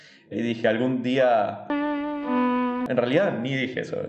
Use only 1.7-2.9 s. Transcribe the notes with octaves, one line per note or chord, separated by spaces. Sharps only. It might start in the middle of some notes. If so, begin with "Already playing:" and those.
Already playing: D4
B3